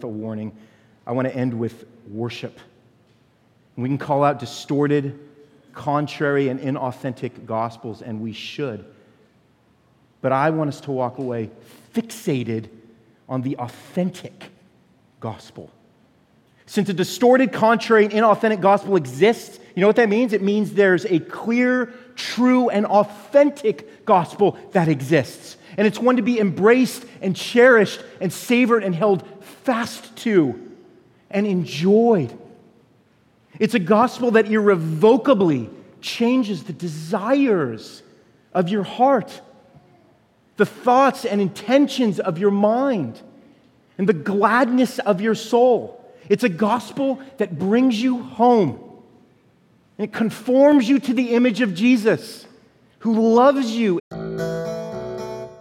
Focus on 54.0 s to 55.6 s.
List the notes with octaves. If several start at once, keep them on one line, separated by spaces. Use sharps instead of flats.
A1
E3 B4
A3
B1
A3